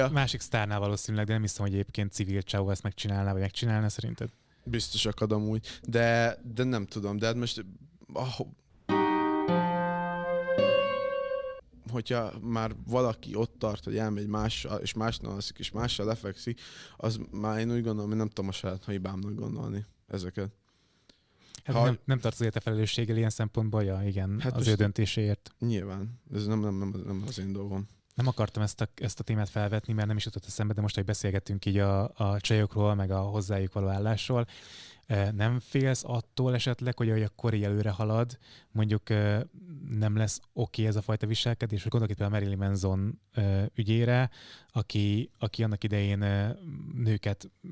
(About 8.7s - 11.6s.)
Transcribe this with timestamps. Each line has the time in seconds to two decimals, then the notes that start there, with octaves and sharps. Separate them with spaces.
8.89 D#4 F#4 G4
9.48 F3 C5
10.58 C#5